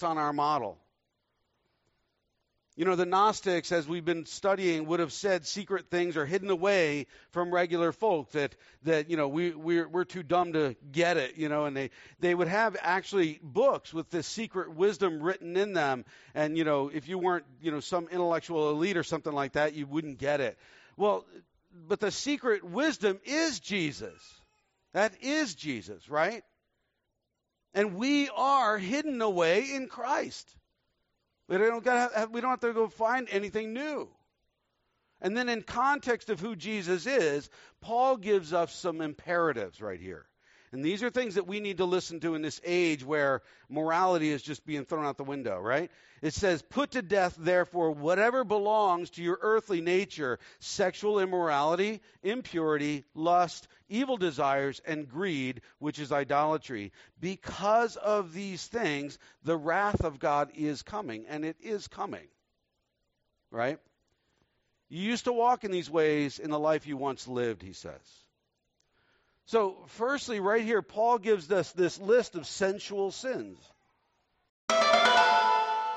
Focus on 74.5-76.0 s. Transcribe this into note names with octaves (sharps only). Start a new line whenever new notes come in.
E5
D5
F5
B4
A4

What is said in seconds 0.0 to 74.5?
on our model. You know, the Gnostics, as we've been studying, would have said secret things are hidden away from regular folk that, that, you know, we, we're, we're too dumb to get it, you know, and they, they would have actually books with this secret wisdom written in them. And, you know, if you weren't, you know, some intellectual elite or something like that, you wouldn't get it. Well, but the secret wisdom is Jesus. That is Jesus, right? And we are hidden away in Christ. We don't, gotta, we don't have to go find anything new. And then, in context of who Jesus is, Paul gives us some imperatives right here. And these are things that we need to listen to in this age where morality is just being thrown out the window, right? It says, Put to death, therefore, whatever belongs to your earthly nature sexual immorality, impurity, lust, evil desires, and greed, which is idolatry. Because of these things, the wrath of God is coming, and it is coming, right? You used to walk in these ways in the life you once lived, he says. So, firstly, right here, Paul gives us this list of sensual sins.